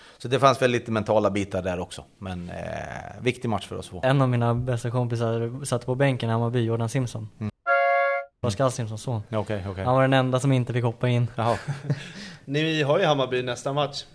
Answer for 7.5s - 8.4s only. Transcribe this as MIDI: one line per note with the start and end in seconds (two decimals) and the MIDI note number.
7.68 8.19 73
7.68 8.19 77